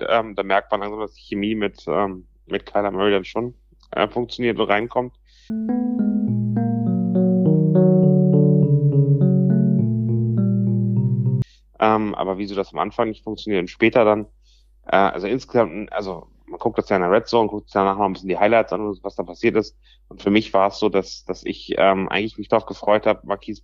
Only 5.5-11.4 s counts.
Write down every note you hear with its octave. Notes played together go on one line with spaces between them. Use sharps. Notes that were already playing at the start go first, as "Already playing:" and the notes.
Already playing: A3
B3
G#3
A#2
A#3
F#3
F#3
D#3
F#3
D3
D3
C#3
C#3
F#3
A3
A#2
A#2
G3
A#2
C3
C3